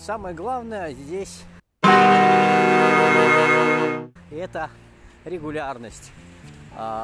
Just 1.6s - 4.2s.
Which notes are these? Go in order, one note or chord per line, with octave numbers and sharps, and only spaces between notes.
B2 D#3 G3 F#4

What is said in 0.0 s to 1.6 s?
Самое главное здесь